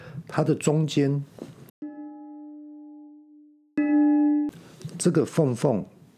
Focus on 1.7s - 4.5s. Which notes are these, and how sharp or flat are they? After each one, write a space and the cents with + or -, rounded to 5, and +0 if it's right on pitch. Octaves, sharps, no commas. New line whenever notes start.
D4 +25
D4 +15